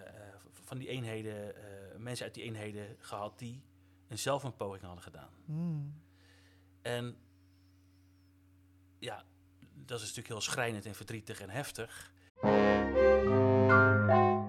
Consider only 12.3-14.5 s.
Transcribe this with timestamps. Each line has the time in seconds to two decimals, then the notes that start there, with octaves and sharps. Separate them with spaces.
12.43 C#2 G#2 A#4 C5
12.94 G#3 G4 C5
13.27 G#2 C3 D#6
13.69 C5 D6 F6 F#6
14.09 F#4 E5 G5 C6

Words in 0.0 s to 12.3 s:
van die eenheden, uh, mensen uit die eenheden gehad die een zelfmoordpoging hadden gedaan. Mm. En ja, dat is natuurlijk heel schrijnend en verdrietig en heftig.